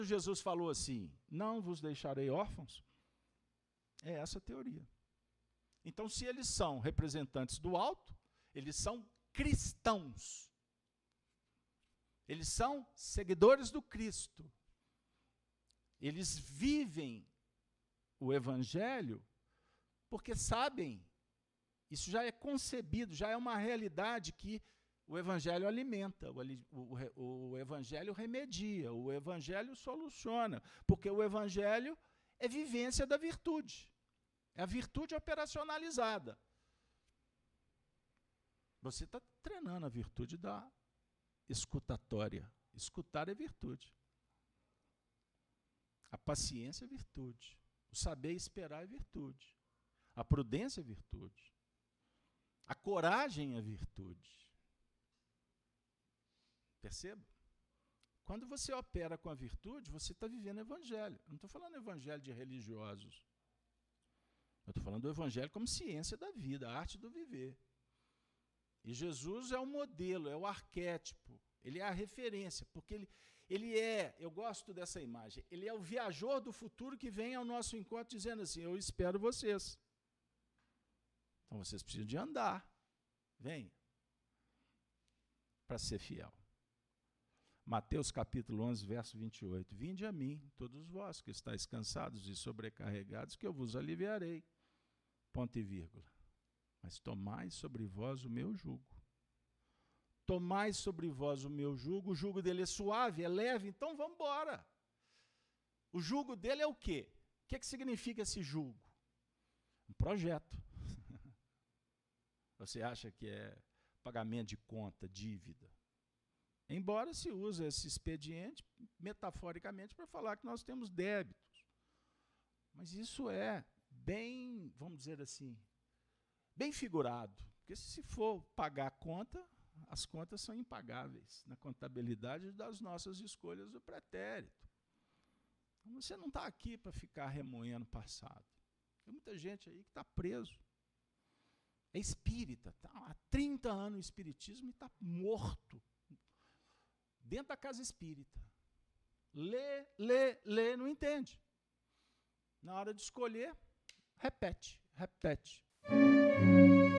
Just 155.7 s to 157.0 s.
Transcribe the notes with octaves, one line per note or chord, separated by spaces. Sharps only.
B2 A3 C#4 D5
G#2 F#3 C#4 C#5